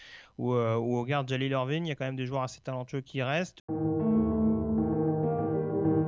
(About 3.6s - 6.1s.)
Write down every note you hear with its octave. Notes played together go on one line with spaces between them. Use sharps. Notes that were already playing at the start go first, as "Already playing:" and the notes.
D#3
D#3
A3
D#2
A3
D#2
A3
D#3
D#3
D#3
A#3
D#3
G3
D#3
D#3